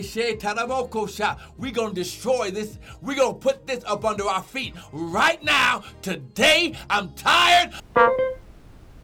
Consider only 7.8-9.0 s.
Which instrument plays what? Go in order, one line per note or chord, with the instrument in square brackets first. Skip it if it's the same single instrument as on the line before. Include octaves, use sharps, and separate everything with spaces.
[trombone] A#3 [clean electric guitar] B4
[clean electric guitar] C5
C5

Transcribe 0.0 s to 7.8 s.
she taraboko sha. We're going to destroy this. We're going to put this up under our feet right now. Today, I'm tired